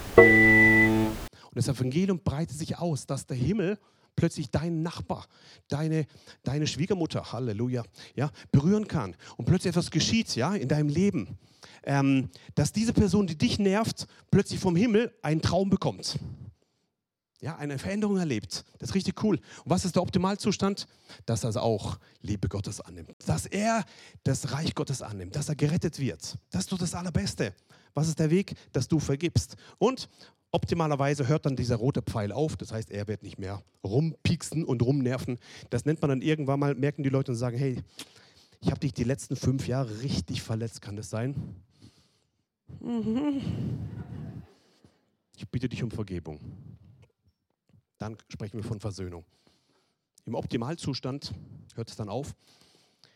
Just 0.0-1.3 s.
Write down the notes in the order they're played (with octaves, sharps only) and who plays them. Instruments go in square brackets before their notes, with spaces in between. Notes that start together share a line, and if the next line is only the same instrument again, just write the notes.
[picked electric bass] A2 [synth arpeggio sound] F#4 A#4 E5 [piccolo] B6